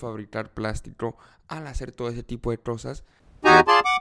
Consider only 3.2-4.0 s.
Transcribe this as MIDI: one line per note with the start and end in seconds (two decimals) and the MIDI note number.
3.45 3.60 40
3.45 3.60 63
3.45 3.60 66
3.45 3.60 67
3.45 3.60 80
3.45 3.60 82
3.68 3.80 65
3.68 3.80 68
3.68 3.80 74
3.68 3.80 81
3.68 3.80 84
3.85 3.97 78
3.85 3.97 86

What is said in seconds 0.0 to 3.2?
fabricar plástico, al hacer todo ese tipo de cosas,